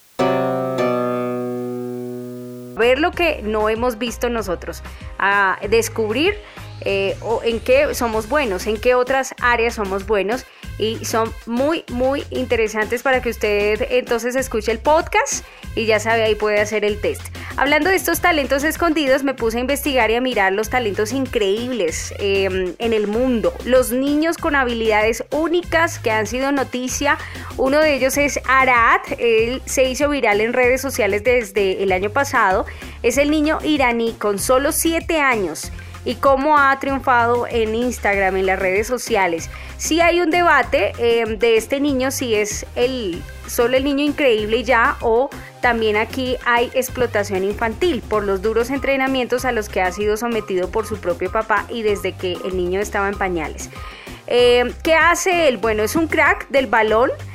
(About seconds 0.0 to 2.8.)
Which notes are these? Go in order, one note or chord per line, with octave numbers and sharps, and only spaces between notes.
C3 F#3 D5 B5
B2 D5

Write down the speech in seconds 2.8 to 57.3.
ver lo que no hemos visto nosotros, a descubrir eh, o en qué somos buenos, en qué otras áreas somos buenos y son muy, muy interesantes para que usted entonces escuche el podcast y ya sabe, ahí puede hacer el test. Hablando de estos talentos escondidos, me puse a investigar y a mirar los talentos increíbles eh, en el mundo. Los niños con habilidades únicas que han sido noticia. Uno de ellos es Arad. Él se hizo viral en redes sociales desde el año pasado. Es el niño iraní con solo 7 años y cómo ha triunfado en Instagram, en las redes sociales. Sí hay un debate eh, de este niño, si es el solo el niño increíble ya o también aquí hay explotación infantil por los duros entrenamientos a los que ha sido sometido por su propio papá y desde que el niño estaba en pañales. Eh, ¿Qué hace él? Bueno, es un crack del balón.